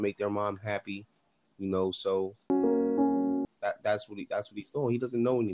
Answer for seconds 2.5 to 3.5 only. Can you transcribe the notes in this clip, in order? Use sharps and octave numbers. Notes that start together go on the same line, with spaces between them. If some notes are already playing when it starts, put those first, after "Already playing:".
Already playing: C#4 F#4
A#3
C#4